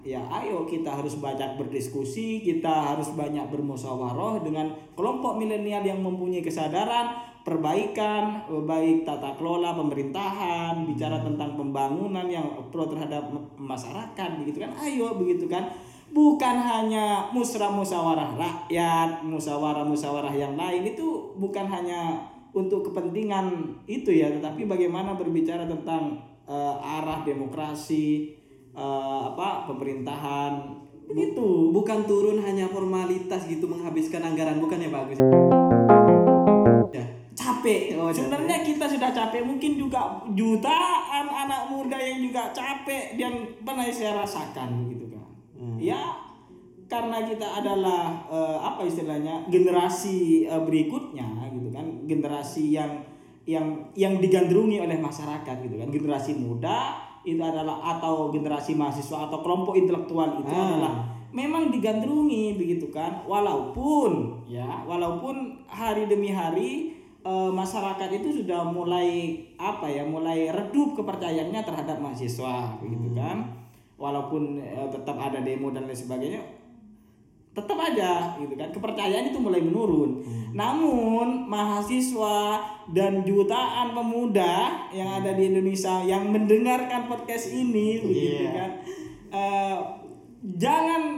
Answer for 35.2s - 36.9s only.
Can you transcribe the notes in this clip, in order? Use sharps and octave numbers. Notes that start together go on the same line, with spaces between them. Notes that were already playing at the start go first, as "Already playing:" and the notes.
Already playing: C3
F3
C4
A#2
G#3 F4 G#4
F3
C4
G#3
A#2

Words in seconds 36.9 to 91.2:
ya? capek. Oh, capek. sebenarnya kita sudah capek mungkin juga jutaan anak muda yang juga capek dan pernah saya rasakan gitu kan ya karena kita adalah eh, apa istilahnya generasi eh, berikutnya gitu kan. Generasi yang yang yang digandrungi oleh masyarakat gitu kan. Generasi muda itu adalah atau generasi mahasiswa atau kelompok intelektual itu Ah. adalah memang digandrungi begitu kan? Walaupun ya walaupun hari demi hari eh, masyarakat itu sudah mulai apa ya mulai redup kepercayaannya terhadap mahasiswa begitu kan? Walaupun eh, tetap ada demo dan lain sebagainya tetap aja gitu kan kepercayaan itu mulai menurun. Namun mahasiswa dan jutaan pemuda yang ada di Indonesia yang mendengarkan podcast ini begitu Iya. kan eh, jangan